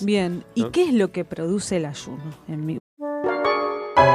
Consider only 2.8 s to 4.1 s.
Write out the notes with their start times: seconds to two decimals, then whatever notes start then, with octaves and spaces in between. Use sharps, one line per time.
2.99 D4
3.24 F#4 A#4 F5
3.45 G#4 D5 C#6
3.97 C3 C#5 G#5 B5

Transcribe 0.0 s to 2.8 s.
Bien, ¿y ¿No? qué es lo que produce el ayuno? en mí?